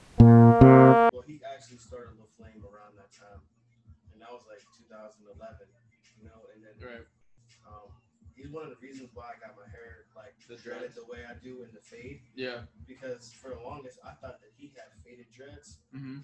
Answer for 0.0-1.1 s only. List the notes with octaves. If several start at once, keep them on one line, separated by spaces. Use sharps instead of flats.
A#2 A#3
C3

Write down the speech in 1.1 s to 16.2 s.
Well, he actually started La Flame around that time, and that was like 2011, you know. And then Right. um, he's one of the reasons why I got my hair like The dreaded dreads. the way I do in the fade Yeah. because for the longest I thought that he had faded dreads, Mm-hmm.